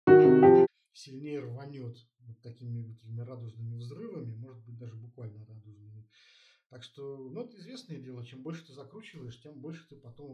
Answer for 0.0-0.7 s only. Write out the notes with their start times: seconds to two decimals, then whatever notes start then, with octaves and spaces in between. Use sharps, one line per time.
0.07 D#3 F#4
0.25 C3
0.43 F3 G4